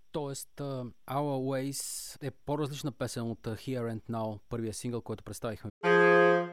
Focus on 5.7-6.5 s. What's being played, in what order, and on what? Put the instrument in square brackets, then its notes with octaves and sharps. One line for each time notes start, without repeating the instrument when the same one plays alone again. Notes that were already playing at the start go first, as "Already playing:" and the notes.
[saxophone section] F3 [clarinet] G#4